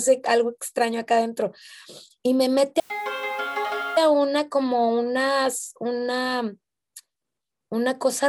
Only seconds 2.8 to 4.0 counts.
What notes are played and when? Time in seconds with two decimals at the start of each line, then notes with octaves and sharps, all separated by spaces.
2.90 G#4
3.06 C#4 C5
3.23 G#4
3.38 C#4 F5
3.56 G#4 C#5
3.65 D#5
3.72 C#4 F5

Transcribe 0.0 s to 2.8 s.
sé, algo extraño acá adentro. Y me mete